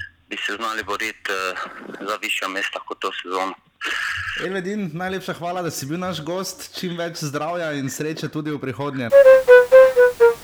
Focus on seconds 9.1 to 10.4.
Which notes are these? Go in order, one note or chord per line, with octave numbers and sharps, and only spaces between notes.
C#5
C5
B4
C5
B4
A#4